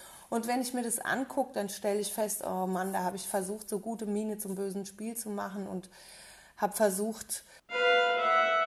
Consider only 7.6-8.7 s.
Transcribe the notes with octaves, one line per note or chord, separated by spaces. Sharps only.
B4 F5
E5 F#5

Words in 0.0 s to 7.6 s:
Und wenn ich mir das angucke, dann stelle ich fest, oh Mann, da habe ich versucht, so gute Miene zum bösen Spiel zu machen und habe versucht,